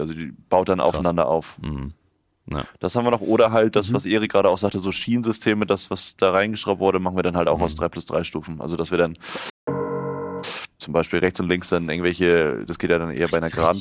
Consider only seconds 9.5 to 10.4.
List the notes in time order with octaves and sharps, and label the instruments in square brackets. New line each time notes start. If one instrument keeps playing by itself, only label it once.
[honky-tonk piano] F#1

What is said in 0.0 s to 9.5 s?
Also die baut dann aufeinander auf. Ja. Das haben wir noch. Oder halt das, was Erik gerade auch sagte, so Schienensysteme, das, was da reingeschraubt wurde, machen wir dann halt auch aus drei plus drei Stufen. Also dass wir dann